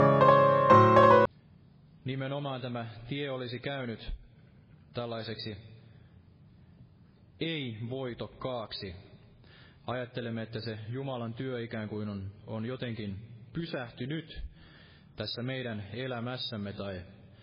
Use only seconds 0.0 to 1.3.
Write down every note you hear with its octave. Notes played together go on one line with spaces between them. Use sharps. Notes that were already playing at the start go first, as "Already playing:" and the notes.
Already playing: C#3 E3 G#3 C#5 D5
C5
C#5
A2 F#3 C5
C#5
C5
B4